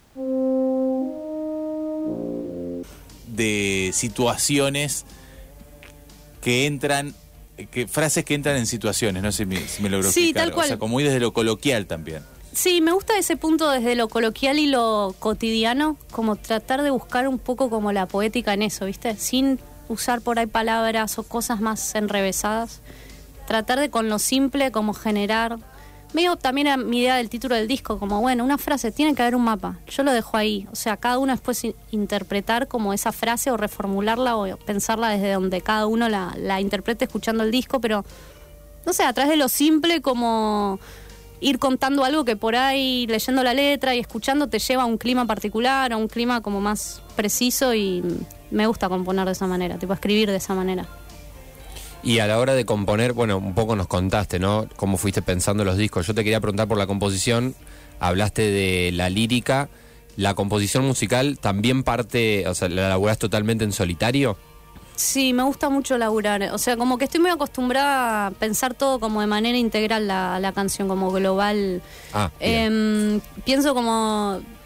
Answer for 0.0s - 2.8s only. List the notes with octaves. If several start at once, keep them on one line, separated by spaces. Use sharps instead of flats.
C4
D#4
A#1
F2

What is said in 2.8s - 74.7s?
de situaciones que entran, que frases que entran en situaciones, no sé si me, si me logro Sí, explicar. tal cual. O sea, como muy desde lo coloquial también. Sí, me gusta ese punto desde lo coloquial y lo cotidiano, como tratar de buscar un poco como la poética en eso, ¿viste? Sin usar por ahí palabras o cosas más enrevesadas. Tratar de con lo simple como generar... Medio también a mi idea del título del disco, como bueno, una frase, tiene que haber un mapa. Yo lo dejo ahí. O sea, cada uno después in- interpretar como esa frase o reformularla o pensarla desde donde cada uno la, la interprete escuchando el disco, pero no sé, a través de lo simple como ir contando algo que por ahí leyendo la letra y escuchando te lleva a un clima particular, a un clima como más preciso y me gusta componer de esa manera, tipo escribir de esa manera. Y a la hora de componer, bueno, un poco nos contaste, ¿no? Cómo fuiste pensando los discos. Yo te quería preguntar por la composición. Hablaste de la lírica. ¿La composición musical también parte, o sea, la laburás totalmente en solitario? Sí, me gusta mucho laburar. O sea, como que estoy muy acostumbrada a pensar todo como de manera integral la, la canción, como global. Ah. Em, pienso como,